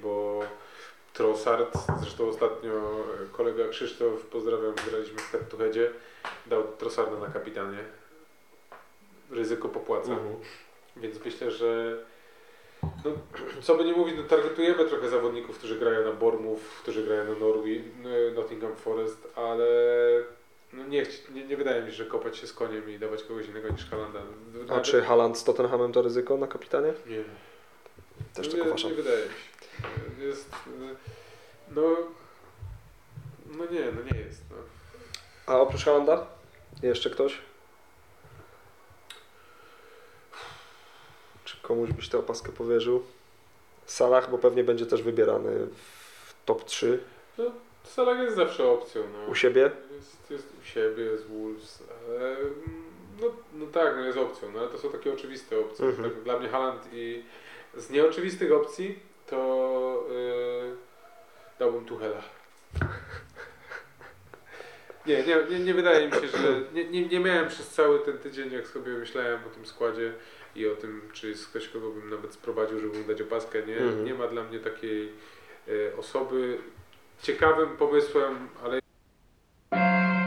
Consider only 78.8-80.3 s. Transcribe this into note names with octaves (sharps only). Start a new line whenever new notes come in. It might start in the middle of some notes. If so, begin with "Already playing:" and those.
F#3 C5 F5